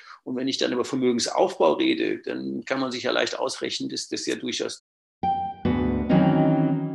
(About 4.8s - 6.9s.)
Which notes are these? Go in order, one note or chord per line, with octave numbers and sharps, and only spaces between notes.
G5
D2 G#2 B3 F#4
D#3 E3 F#3 C4 C#4 D#4